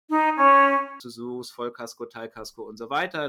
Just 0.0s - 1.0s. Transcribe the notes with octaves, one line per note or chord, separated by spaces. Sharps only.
D#4
C#4